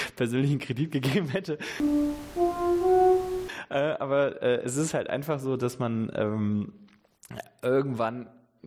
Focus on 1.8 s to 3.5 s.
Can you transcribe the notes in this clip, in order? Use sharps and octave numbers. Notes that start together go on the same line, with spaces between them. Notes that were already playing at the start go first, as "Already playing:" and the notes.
Already playing: D4
F4
F#4